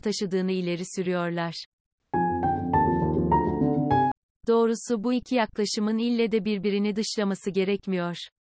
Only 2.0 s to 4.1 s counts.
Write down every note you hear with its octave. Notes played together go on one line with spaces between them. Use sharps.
F3 G#5
F2
D3 G5
F2
D#2 A5
F3
D#2
F3
D2 A#5
D2
D3
D3
C3 G#5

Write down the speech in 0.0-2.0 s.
taşıdığını ileri sürüyorlar.